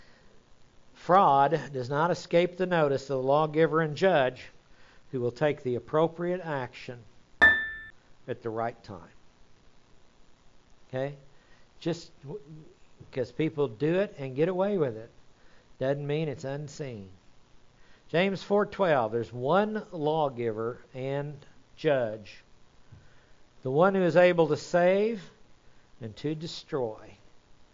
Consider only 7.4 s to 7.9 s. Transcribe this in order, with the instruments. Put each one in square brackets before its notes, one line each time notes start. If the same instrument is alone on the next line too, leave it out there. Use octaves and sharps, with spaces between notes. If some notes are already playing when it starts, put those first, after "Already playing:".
[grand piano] A6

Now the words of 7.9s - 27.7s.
at the right time. Okay? Just because people do it and get away with it doesn't mean it's unseen. James 4:12 there's one lawgiver and judge the one who is able to save and to destroy.